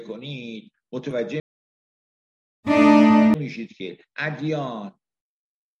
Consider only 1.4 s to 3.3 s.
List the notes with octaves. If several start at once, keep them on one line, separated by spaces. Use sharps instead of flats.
A3 D4 D#4 D#5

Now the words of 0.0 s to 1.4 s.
کنید متوجه